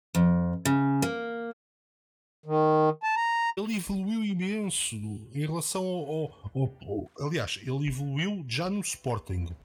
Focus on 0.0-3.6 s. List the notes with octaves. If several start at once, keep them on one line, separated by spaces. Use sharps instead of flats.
F2
C#3
A#3
D#3
A5
A#5